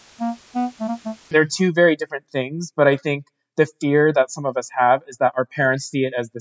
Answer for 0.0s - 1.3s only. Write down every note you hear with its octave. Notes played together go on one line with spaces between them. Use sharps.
A#3
B3
A3
A#3
A3